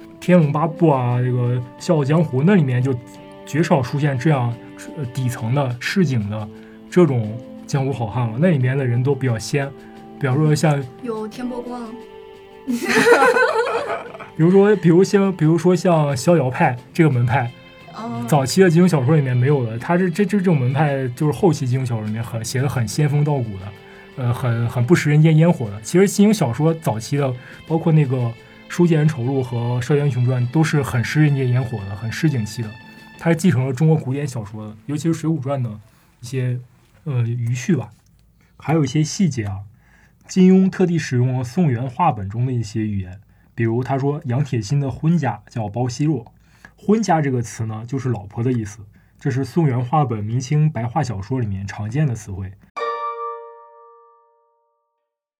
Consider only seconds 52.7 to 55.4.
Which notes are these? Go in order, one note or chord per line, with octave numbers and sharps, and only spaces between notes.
A#4 D5 D6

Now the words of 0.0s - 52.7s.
《天龙八部》啊，这个《笑傲江湖》，那里面就绝少出现这样底层的市井的这种。江湖好汉了，那里面的人都比较仙，比方说像有田伯光，比如说，比如像，比如说像逍遥派这个门派，早期的金庸小说里面没有的，他是这这这种门派，就是后期金庸小说里面很写的很仙风道骨的，呃，很很不食人间烟火的。其实金庸小说早期的，包括那个《书剑恩仇录》和《射雕英雄传》，都是很食人间烟火的，很市井气的。它是继承了中国古典小说的，尤其是《水浒传》的一些。呃，余序吧，还有一些细节啊。金庸特地使用了宋元话本中的一些语言，比如他说杨铁心的婚家叫包惜弱，婚家这个词呢，就是老婆的意思。这是宋元话本明清白话小说里面常见的词汇，